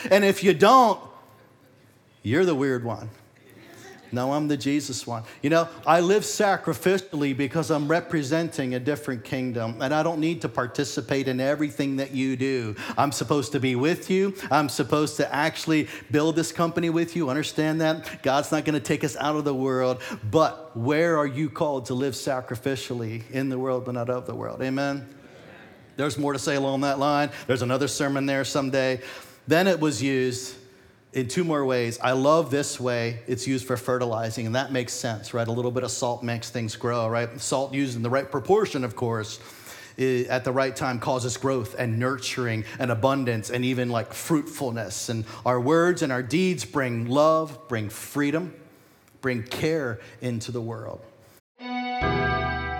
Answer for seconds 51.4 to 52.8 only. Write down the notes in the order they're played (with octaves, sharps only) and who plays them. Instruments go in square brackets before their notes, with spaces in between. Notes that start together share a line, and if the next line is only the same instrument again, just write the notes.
[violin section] B3 F#5
[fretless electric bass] D2 B2 E3 [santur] E4 G4